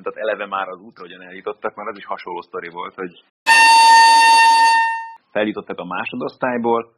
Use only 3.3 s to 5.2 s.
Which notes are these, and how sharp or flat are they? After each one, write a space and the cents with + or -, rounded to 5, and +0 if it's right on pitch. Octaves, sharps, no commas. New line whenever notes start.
A#5 -40